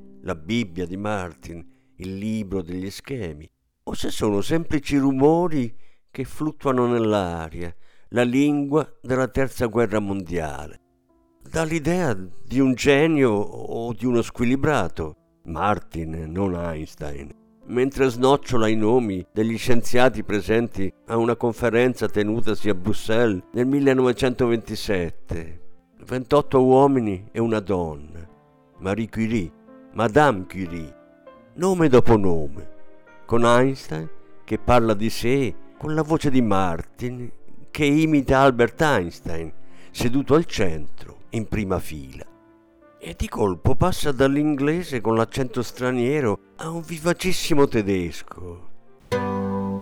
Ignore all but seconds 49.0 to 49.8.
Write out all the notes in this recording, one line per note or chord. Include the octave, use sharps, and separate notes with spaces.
G2 B3